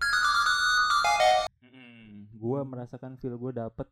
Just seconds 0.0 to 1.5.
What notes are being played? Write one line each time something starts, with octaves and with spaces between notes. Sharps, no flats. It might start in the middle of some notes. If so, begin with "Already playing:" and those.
F6 G#6
D#6 F#6
D6 F6
D6 F6
D#6 F#6
D6 F6
F5 G#5
D#5 F#5